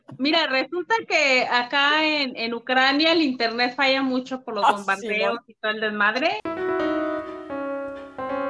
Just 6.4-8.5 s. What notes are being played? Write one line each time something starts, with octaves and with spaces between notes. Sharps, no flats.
E4
F#4
E4
D#4
C#4
C4
C#4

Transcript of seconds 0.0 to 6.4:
mira, resulta que acá en, Ucrania el internet falla mucho por los ah, bombardeos y todo el desmadre.